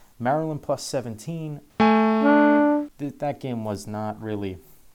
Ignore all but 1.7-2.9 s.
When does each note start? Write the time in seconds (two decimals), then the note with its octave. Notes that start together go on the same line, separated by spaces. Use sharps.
1.80 A3 G#5
2.23 D4